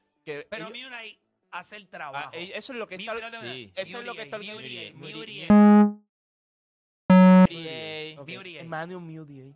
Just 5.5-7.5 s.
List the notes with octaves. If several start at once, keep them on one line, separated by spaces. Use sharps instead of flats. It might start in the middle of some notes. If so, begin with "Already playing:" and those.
Already playing: G#3
F#3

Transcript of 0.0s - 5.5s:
Que Pero ellos- Murray hace el trabajo. ah, eso es lo que está. Sí. Eso es lo que está.